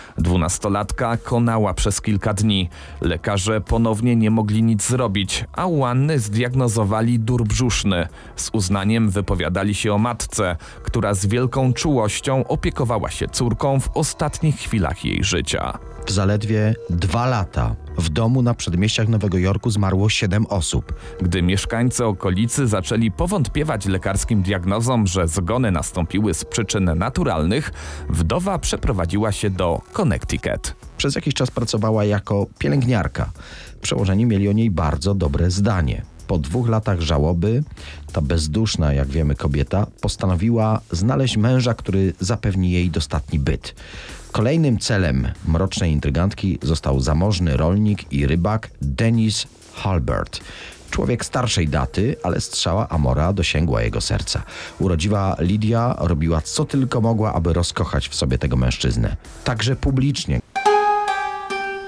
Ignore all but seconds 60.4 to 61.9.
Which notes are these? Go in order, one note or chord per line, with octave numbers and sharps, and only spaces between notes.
G5
G#4 G#5
G4 G5
G4 G5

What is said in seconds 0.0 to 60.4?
Dwunastolatka konała przez kilka dni. Lekarze ponownie nie mogli nic zrobić, a u Anny zdiagnozowali dur brzuszny. Z uznaniem wypowiadali się o matce, która z wielką czułością opiekowała się córką w ostatnich chwilach jej życia. W zaledwie dwa lata w domu na przedmieściach Nowego Jorku zmarło siedem osób. Gdy mieszkańcy okolicy zaczęli powątpiewać lekarskim diagnozom, że zgony nastąpiły z przyczyn naturalnych, wdowa przeprowadziła się do Connecticut. Przez jakiś czas pracowała jako pielęgniarka. Przełożeni mieli o niej bardzo dobre zdanie. Po dwóch latach żałoby, ta bezduszna, jak wiemy, kobieta postanowiła znaleźć męża, który zapewni jej dostatni byt. Kolejnym celem mrocznej intrygantki został zamożny rolnik i rybak Dennis Halbert. Człowiek starszej daty, ale strzała Amora dosięgła jego serca. Urodziwa Lidia robiła co tylko mogła, aby rozkochać w sobie tego mężczyznę. Także publicznie